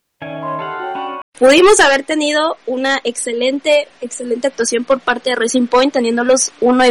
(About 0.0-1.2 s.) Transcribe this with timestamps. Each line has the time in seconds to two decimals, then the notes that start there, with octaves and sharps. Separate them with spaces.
0.22 D#3 C#4 D5 E5 G#5
0.42 C#5 D#5 B5 C6
0.59 G4 A4 F5 F#5
0.79 F#4 C#5 G5
0.95 C#4 D4 F#5 B5 C#6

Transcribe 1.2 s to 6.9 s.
pudimos haber tenido una excelente, excelente actuación por parte de Racing Point, teniéndolos uno y